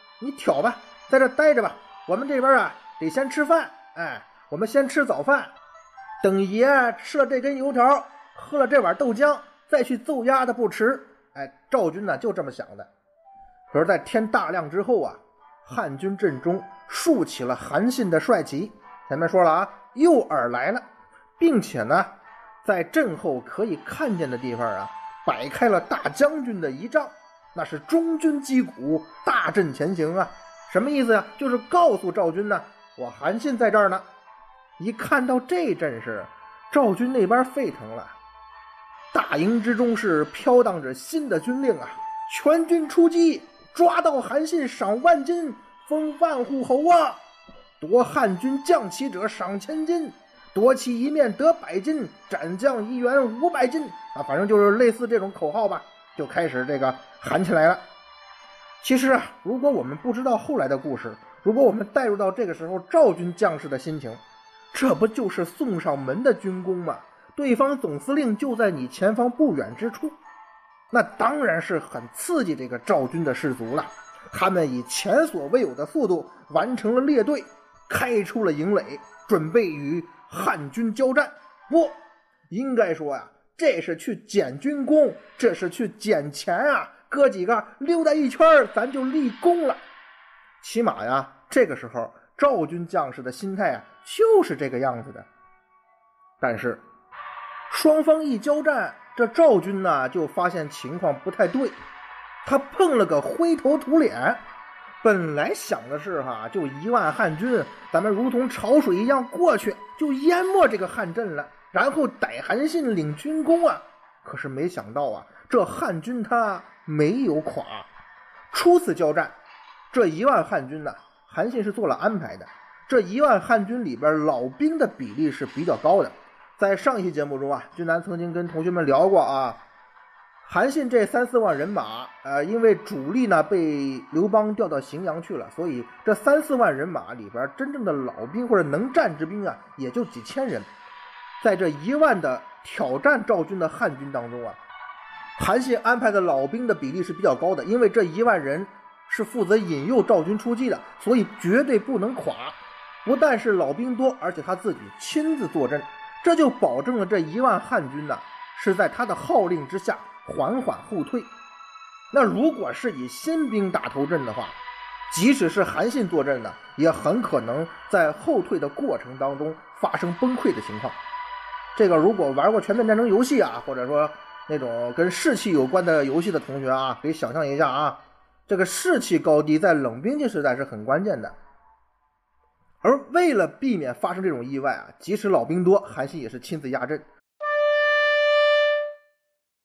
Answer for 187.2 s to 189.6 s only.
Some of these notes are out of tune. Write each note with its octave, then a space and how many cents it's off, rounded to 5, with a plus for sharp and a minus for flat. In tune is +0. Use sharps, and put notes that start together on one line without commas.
D5 +10